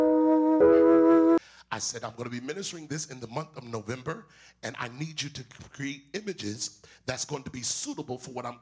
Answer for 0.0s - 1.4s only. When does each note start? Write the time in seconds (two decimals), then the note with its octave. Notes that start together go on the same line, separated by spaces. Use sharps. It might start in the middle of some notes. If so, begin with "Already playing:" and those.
Already playing: D#4 B4 D#5
0.60 E4 G#4 B4